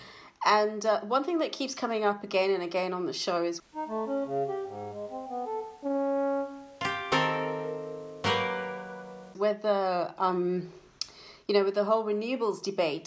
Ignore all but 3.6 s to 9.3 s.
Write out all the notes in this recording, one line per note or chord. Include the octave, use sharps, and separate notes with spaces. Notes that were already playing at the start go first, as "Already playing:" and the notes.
D#4
A3
C#4
C#3
G4
G#2
G#3
C4
B3
A4
C#4
F4 G4
D#3 C4 A4 A#4
F#3 A#3 G4 A#4 B4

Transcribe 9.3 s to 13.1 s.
whether, um, you know, with the whole renewables debate.